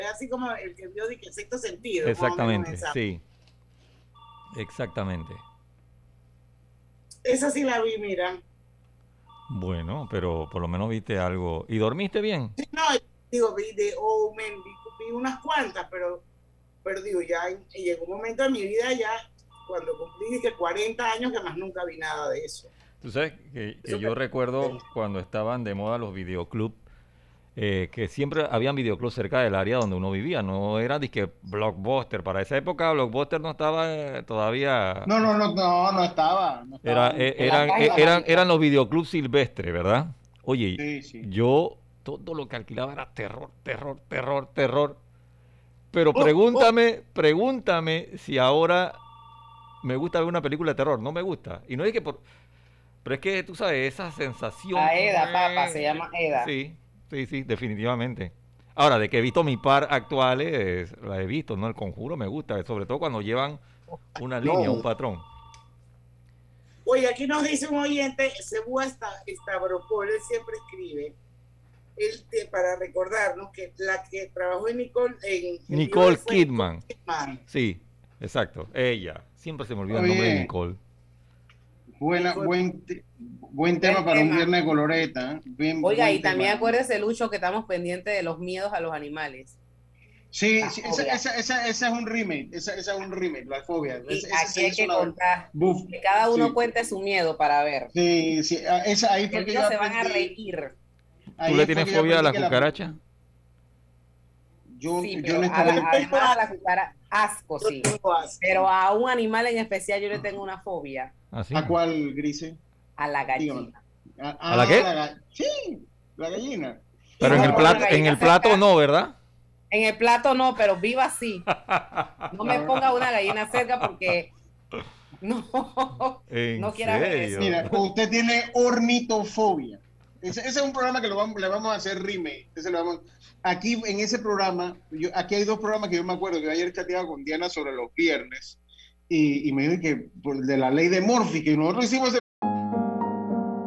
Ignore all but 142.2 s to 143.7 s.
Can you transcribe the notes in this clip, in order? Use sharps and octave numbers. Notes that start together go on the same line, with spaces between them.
G#2 G#5
G3 A#3
G#2 A#5
G3 A#3